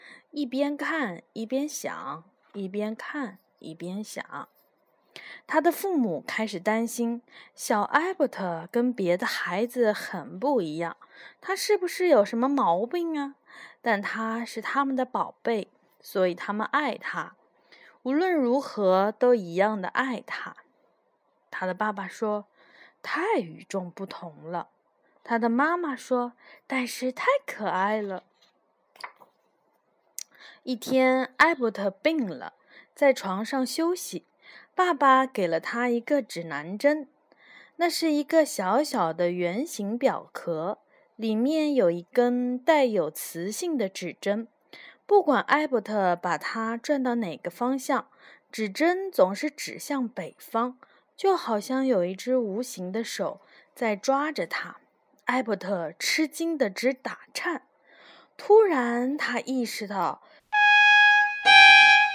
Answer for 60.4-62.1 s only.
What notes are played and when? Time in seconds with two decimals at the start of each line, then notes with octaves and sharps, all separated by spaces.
60.54 G#5
61.46 G5 G#5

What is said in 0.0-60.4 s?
一边看一边想，一边看一边想。他的父母开始担心，小艾伯特跟别的孩子很不一样，他是不是有什么毛病啊？但他是他们的宝贝，所以他们爱他。无论如何，都一样的爱他。他的爸爸说：“太与众不同了。”他的妈妈说：“但是太可爱了。”一天，艾伯特病了，在床上休息。爸爸给了他一个指南针，那是一个小小的圆形表壳，里面有一根带有磁性的指针。不管艾伯特把它转到哪个方向，指针总是指向北方，就好像有一只无形的手在抓着他。艾伯特吃惊的直打颤。突然，他意识到